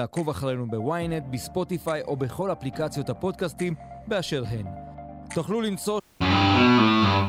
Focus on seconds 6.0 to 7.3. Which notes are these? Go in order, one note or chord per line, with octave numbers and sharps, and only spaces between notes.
F#2
G2
B2
A2
G2